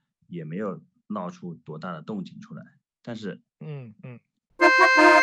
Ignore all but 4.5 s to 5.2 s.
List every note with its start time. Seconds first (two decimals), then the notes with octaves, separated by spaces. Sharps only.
4.61 D#4 F4 C5
4.80 E4 F#4
4.97 D#4 F4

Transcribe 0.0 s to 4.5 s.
也没有闹出多大的动静出来，但是，嗯嗯，